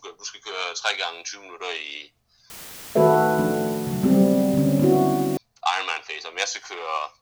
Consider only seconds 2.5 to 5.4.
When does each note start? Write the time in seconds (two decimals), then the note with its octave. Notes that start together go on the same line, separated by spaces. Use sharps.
2.95 D#3 A3 F#4 A4 B4 E5
3.38 F3 A3 D4
3.87 C#3 F#3
4.03 G3 B3 C4 G4
4.53 D3 C#4
4.80 B3 E4 F#4